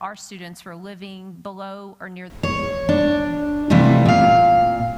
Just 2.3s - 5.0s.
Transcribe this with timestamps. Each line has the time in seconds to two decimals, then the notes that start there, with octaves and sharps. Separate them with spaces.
2.43 C#5
2.89 D4
3.70 C3 E3 F3 G3 A3
4.05 A#2 F5